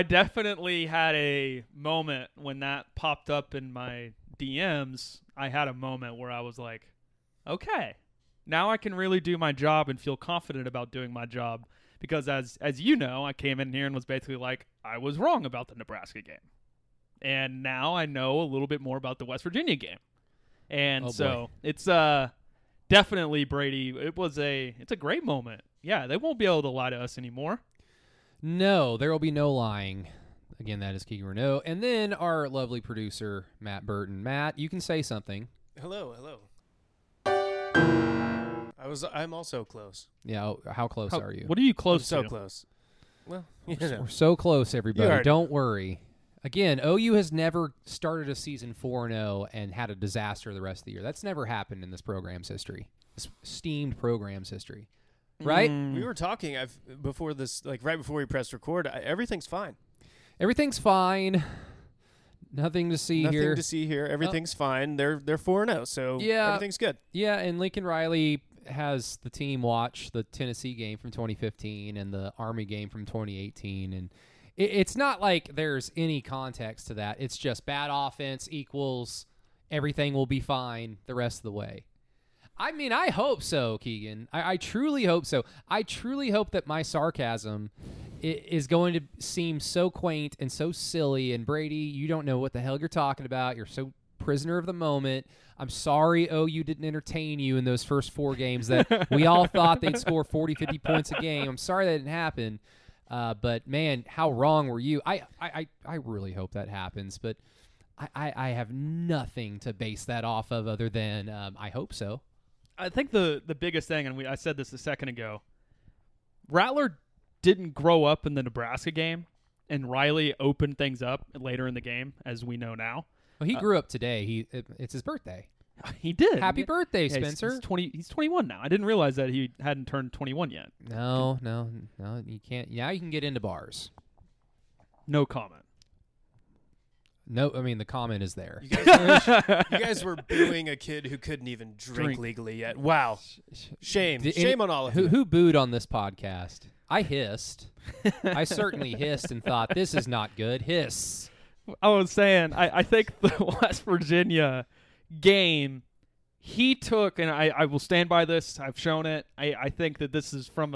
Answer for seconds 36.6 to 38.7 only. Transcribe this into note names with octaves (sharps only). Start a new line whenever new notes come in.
G4 D5 F#5
F#1 A#2 E3 G6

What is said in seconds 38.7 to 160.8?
I was I'm also close. Yeah, oh, how close How- are you? What are you I'm close so to? close. Well, you know. We're so close, everybody. already- Don't worry. Again, OU has never started a season 4 and 0 and had a disaster the rest of the year. That's never happened in this program's history, this steamed program's history. Right? Mm, we were talking I've, before this, like right before we pressed record. I, everything's fine. Everything's fine. Nothing to see Nothing here. Nothing to see here. Oh. Everything's fine. They're they're four zero, oh, so Yeah. everything's good. Yeah, and Lincoln Riley has the team watch the Tennessee game from 2015 and the Army game from 2018, and it, it's not like there's any context to that. It's just bad offense equals everything will be fine the rest of the way. I mean, I hope so, Keegan. I, I truly hope so. I truly hope that my sarcasm is going to seem so quaint and so silly. And Brady, you don't know what the hell you're talking about. You're so prisoner of the moment. I'm sorry, OU didn't entertain you in those first four games that we all thought they'd score 40, 50 points a game. I'm sorry that didn't happen. Uh, but man, how wrong were you? I, I, I, really hope that happens. But I, I, I have nothing to base that off of other than um, I hope so. I think the the biggest thing, and we I said this a second ago, Rattler didn't grow up in the Nebraska game, and Riley opened things up later in the game, as we know now. Well, he uh, grew up today. He it, it's his birthday. He did. Happy Yeah. birthday, Yeah, he's- Spencer. He's, twenty. He's twenty one now. I didn't realize that he hadn't turned twenty one yet. No, no, no. You can't. Now you can get into bars. No comment. No, I mean the comment is there. You guys, were, you guys were booing a kid who couldn't even drink, Drink. legally yet. Wow. Shame. Did Shame any- on all of who, you. who booed on this podcast. I hissed. I certainly hissed and thought this is not good. Hiss. I was saying, I, I think the West Virginia game, he took, and I, I will stand by this. I've shown it. I, I think that this is from